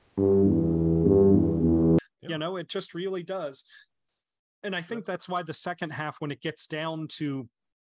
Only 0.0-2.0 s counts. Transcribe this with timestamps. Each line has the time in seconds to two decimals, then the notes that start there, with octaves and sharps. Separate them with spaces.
0.17 G2
0.46 E2
1.05 G2
1.34 E2
1.63 E2